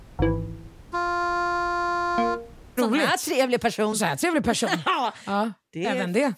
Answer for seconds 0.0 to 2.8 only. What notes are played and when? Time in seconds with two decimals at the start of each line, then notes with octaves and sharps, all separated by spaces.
0.19 G#1 E3
0.93 F4
2.18 A#3